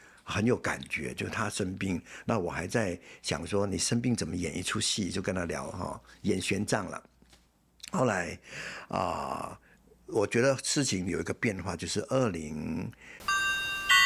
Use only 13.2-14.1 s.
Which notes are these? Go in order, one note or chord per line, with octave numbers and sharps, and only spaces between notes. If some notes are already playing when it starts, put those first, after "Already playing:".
D6 G6
C#6 F#6 A#6 B6 F7 G7